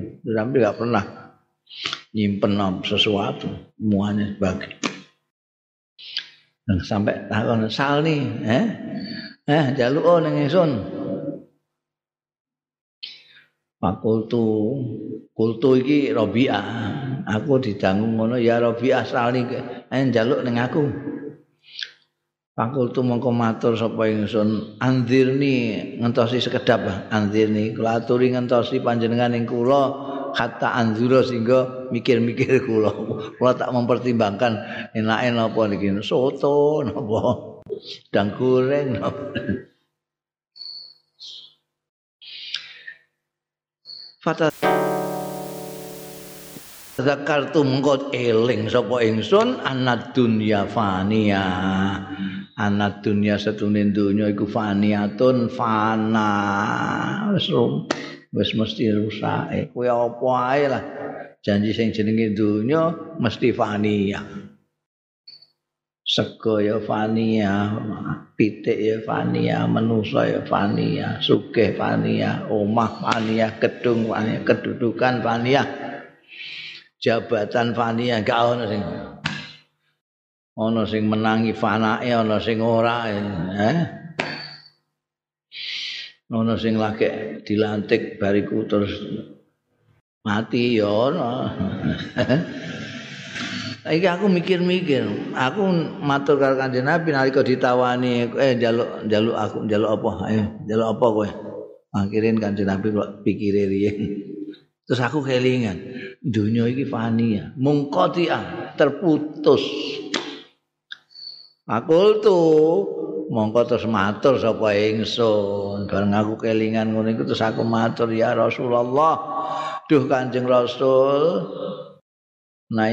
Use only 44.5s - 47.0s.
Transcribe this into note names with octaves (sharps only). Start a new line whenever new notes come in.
D3 F#3 D#4 E4 G4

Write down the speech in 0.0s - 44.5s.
Tapi gak pernah nyimpen sesuatu semuanya dibagi. Sampai tahun sal nih eh? Eh jaluk oh neng Fakultu kultu iki Rabi'ah. Aku didangu ngono ya Rabi'ah sali ae njaluk ning aku. Fakultu mongko matur sapa ingsun anzirni ngentosi sekedap anzirni kula aturi ngentosi panjenengan ing kula kata anzura sehingga mikir-mikir kula. Kula tak mempertimbangkan enake napa niki soto napa dang goreng napa. Fata